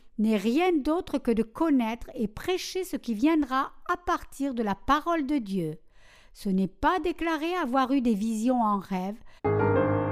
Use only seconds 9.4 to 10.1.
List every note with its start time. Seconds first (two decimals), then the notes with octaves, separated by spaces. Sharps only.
9.44 G#1 G#4
9.59 G2 A#4
9.75 G#1 C5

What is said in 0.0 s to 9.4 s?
n'est rien d'autre que de connaître et prêcher ce qui viendra à partir de la parole de Dieu. Ce n'est pas déclarer avoir eu des visions en rêve